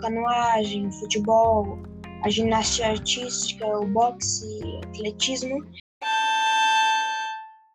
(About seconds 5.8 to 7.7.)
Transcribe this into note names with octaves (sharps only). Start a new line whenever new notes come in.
A5 G6